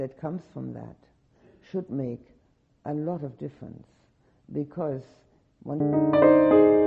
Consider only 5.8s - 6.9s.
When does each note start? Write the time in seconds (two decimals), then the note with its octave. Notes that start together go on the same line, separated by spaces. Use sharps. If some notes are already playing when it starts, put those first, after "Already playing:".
Already playing: D3 G#3
5.93 D#4
6.13 D5
6.22 D#4 C5
6.51 D#4 G#4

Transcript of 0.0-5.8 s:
that comes from that should make a lot of difference because one